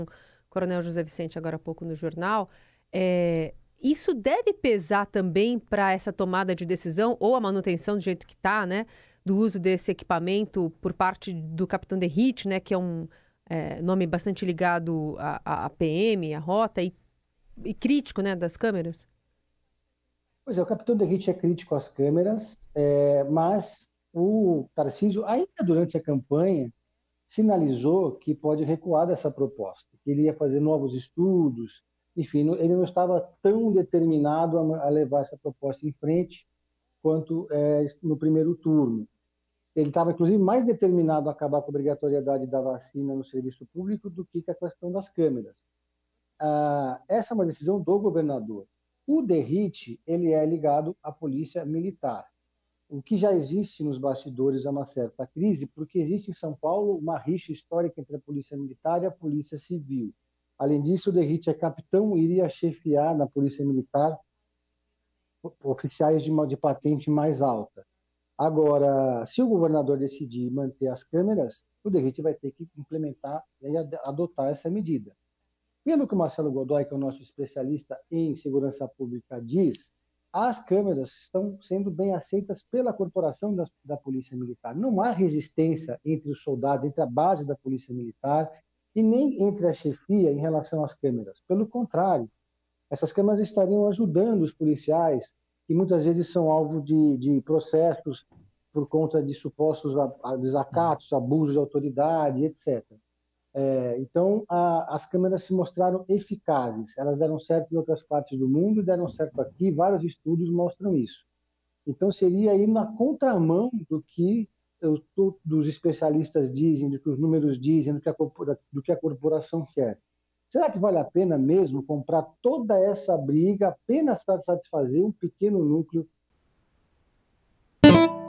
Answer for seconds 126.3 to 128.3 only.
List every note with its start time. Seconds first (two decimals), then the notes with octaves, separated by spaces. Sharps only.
127.84 D4
127.89 F3
127.94 E4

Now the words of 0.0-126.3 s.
o Coronel José Vicente agora há pouco no jornal. É, isso deve pesar também para essa tomada de decisão ou a manutenção do jeito que está, né? Do uso desse equipamento por parte do capitão Derrite, né? Que é um é, nome bastante ligado à, à PM, à rota e, e, crítico, né? Das câmeras. Pois é, o capitão Derrite é crítico às câmeras, é, mas o Tarcísio, ainda durante a campanha, sinalizou que pode recuar dessa proposta, que ele ia fazer novos estudos, enfim, ele não estava tão determinado a, levar essa proposta em frente quanto é, no primeiro turno. Ele estava, inclusive, mais determinado a acabar com a obrigatoriedade da vacina no serviço público do que com a questão das câmeras. Ah, essa é uma decisão do governador. O Derrite, ele é ligado à polícia militar, o que já existe nos bastidores é uma certa crise, porque existe em São Paulo uma rixa histórica entre a polícia militar e a polícia civil. Além disso, o Derrite é capitão e iria chefiar na Polícia Militar oficiais de, uma, de patente mais alta. Agora, se o governador decidir manter as câmeras, o Derrite vai ter que implementar e adotar essa medida. Pelo que o Marcelo Godoy, que é o nosso especialista em segurança pública, diz, as câmeras estão sendo bem aceitas pela corporação da, da Polícia Militar. Não há resistência entre os soldados, entre a base da Polícia Militar e nem entre a chefia em relação às câmeras. Pelo contrário, essas câmeras estariam ajudando os policiais, que muitas vezes são alvo de, de processos por conta de supostos desacatos, abusos de autoridade, etc. É, então, a, as câmeras se mostraram eficazes. Elas deram certo em outras partes do mundo, deram certo aqui. Vários estudos mostram isso. Então seria ir na contramão do que eu, dos especialistas dizem, do que os números dizem, do que, a, do que a corporação quer. Será que vale a pena mesmo comprar toda essa briga apenas para satisfazer um pequeno núcleo